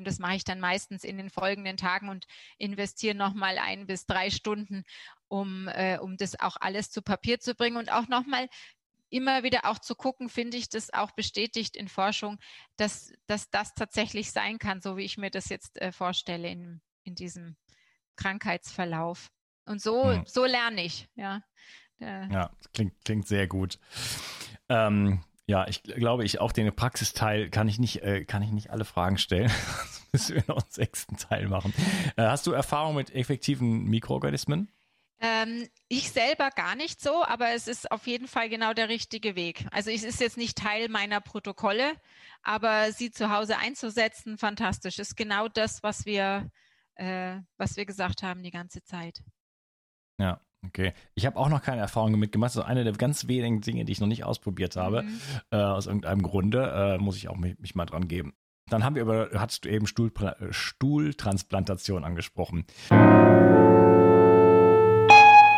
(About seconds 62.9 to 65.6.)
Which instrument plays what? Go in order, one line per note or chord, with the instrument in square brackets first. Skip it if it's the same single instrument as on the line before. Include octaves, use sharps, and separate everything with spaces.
[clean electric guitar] F#2 F3 [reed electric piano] A2 [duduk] D#4
[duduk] A4
[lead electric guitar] G#5